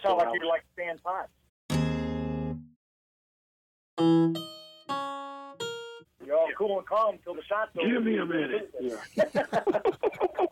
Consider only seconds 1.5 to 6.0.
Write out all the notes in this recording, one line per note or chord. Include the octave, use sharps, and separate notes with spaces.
D#2 C4 G#4
E3
D#5
C#4
A#4